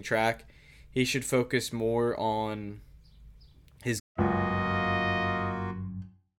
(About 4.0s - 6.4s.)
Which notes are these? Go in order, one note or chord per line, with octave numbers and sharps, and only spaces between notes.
G1 C#2 F#2 A#3 F4 F#4 D#5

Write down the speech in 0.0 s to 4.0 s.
track. He should focus more on his